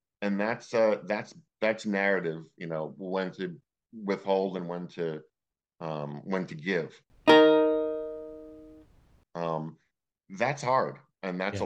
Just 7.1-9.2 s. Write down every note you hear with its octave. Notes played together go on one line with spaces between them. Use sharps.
D#4 A#4